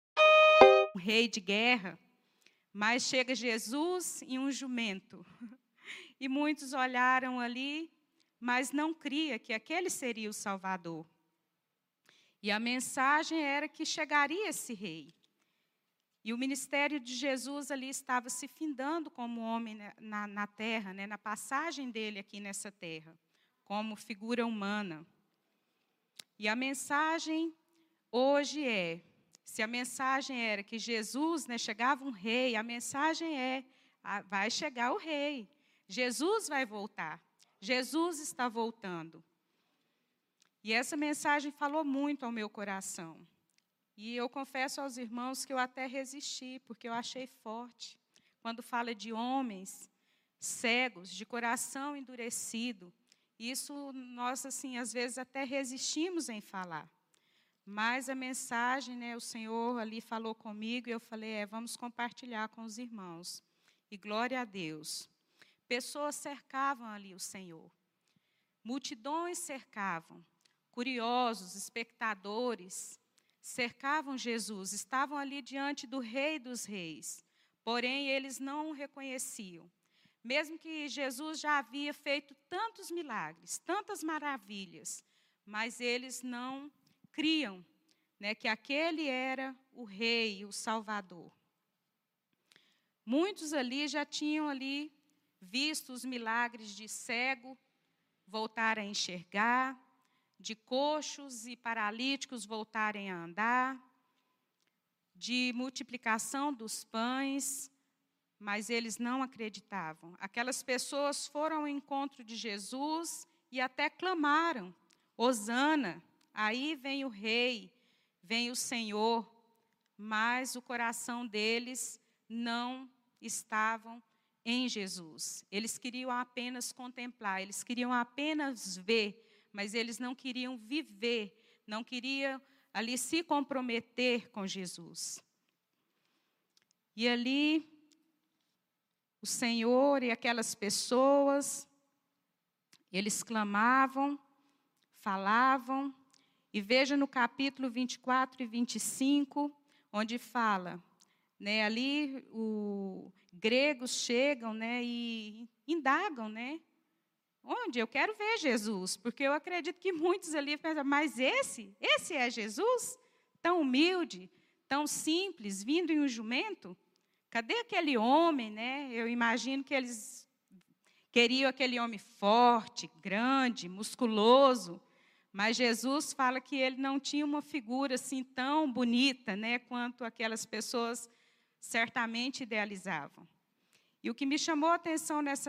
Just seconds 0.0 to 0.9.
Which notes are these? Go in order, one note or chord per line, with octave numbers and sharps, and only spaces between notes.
D#5
G4 C5